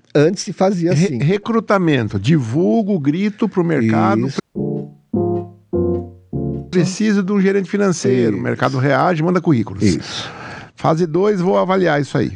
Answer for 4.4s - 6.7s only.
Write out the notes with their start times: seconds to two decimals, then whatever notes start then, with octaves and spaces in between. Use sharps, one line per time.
4.55 D3 F3 G#3
5.13 G#2 F3 G#3
5.73 F#2 F3 B3 F4
6.33 D2 C#3 F3 A3 F4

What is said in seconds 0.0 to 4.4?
antes se fazia Re- assim. recrutamento, divulgo, grito pro mercado, Isso.